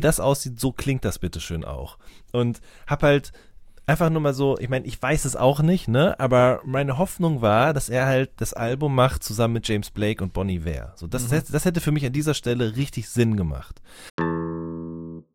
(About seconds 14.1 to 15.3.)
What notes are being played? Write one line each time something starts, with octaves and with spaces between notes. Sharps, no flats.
E2 A5